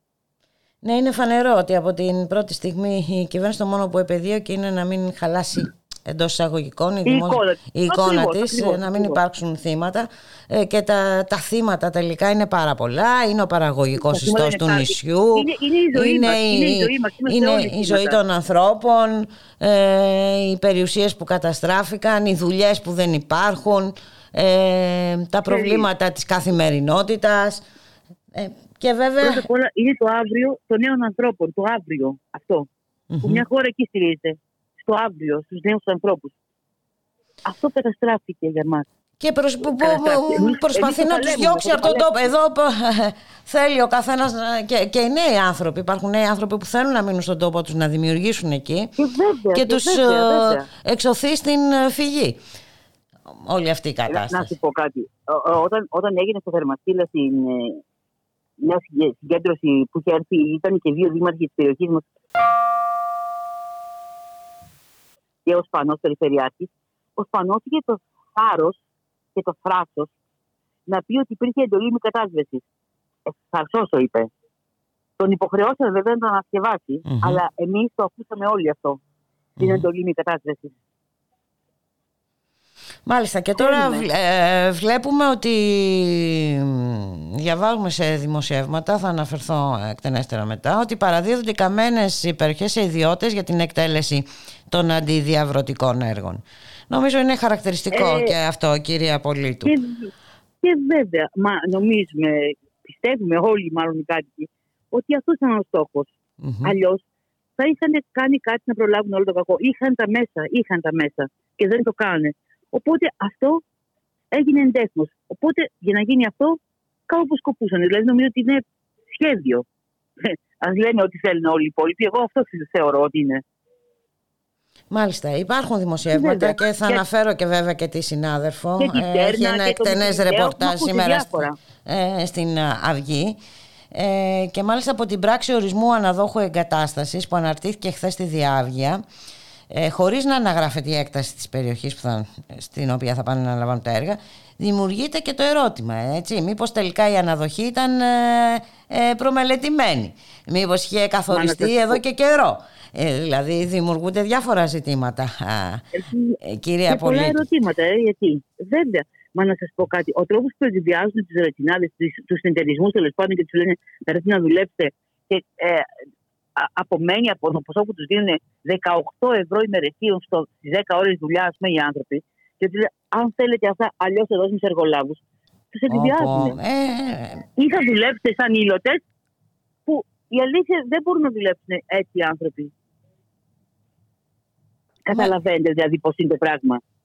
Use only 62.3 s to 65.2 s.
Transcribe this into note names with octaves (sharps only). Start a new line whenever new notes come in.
F5 D6